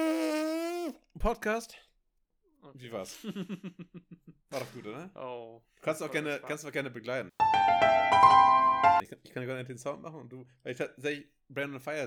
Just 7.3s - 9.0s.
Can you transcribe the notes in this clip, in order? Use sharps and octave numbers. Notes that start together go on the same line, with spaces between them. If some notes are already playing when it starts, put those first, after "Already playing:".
A5
G5
F5
E5 G5
G5 B5
C6
G5 B5
F5 A5